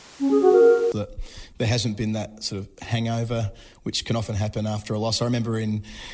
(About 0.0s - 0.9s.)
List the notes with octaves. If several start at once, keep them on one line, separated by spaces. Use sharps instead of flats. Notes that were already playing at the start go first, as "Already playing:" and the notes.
C#4
G#4
F#4
A#4